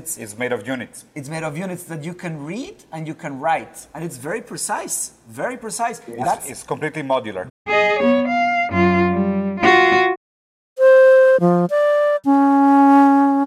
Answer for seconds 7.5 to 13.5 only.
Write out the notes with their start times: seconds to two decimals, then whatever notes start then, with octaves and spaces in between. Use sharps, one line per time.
7.68 G#4 D#5
8.00 B3 C#5
8.28 F5
8.71 F#2 F4
9.11 G3
9.60 F4 F#4
10.79 C5
11.41 F3
11.70 D5
12.25 C#4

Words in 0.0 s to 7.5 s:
it's it's made of units. It's made of units that you can read and you can write, and it's very precise, very precise. It's, that's it's completely modular.